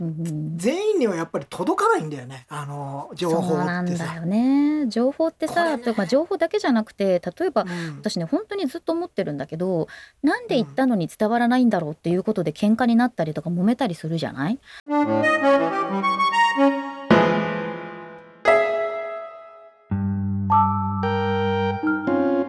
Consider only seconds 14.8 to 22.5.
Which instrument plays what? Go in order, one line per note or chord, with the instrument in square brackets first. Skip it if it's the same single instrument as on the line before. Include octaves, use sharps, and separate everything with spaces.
[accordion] D4
A2
D#5
C#4
E3
G4
G3
C#6
C#6
A#5
C#4
[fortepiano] E3 F3 G#3
G#4 E5
[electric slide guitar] G2
[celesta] A5 D6 E6
[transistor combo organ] A#4 G5
[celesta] D#4 F6
[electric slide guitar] C4 [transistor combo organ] C#4 F4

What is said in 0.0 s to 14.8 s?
うん全員にはやっぱり届かないんだよね。あの情報なんだよね。情報ってさ、ね。とか情報だけじゃなくて例えばうん。私ね本当にずっと思ってるんだけどなんで言ったのに伝わらないんだろうっていうことで喧嘩になったりとか揉めたりするじゃない？